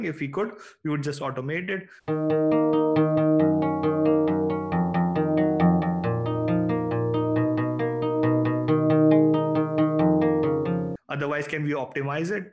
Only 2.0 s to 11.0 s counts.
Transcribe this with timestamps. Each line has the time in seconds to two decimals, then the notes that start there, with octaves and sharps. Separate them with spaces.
2.08 D#3
2.30 D#3
2.51 A#3
2.73 D#4
2.96 D#3
3.17 D#3
3.39 F#2
3.62 C#4
3.83 D#3
4.05 A#3
4.27 F#2
4.50 C#4
4.72 F2
4.94 F2
5.15 D#3
5.37 F#3
5.60 F2
5.82 F2
6.04 A#2
6.26 D#4
6.48 F3
6.69 A#3
6.91 A#2
7.14 D#4
7.36 B2
7.57 B2
7.79 A#3
8.02 D#4
8.23 B2
8.45 B2
8.68 D#3
8.90 D#3
9.11 G#3
9.34 D#4
9.55 D#3
9.78 D#3
9.99 F2
10.21 A#3
10.43 C#3
10.65 F3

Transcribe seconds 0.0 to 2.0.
If we could we would just automate it.